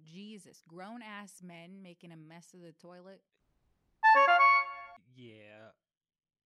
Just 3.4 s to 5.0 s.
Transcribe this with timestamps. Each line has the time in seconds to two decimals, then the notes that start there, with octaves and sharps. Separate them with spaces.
4.04 A5
4.16 C#5
4.27 F5
4.39 C#6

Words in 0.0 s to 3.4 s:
Jesus. Grown ass men making a mess of the toilet.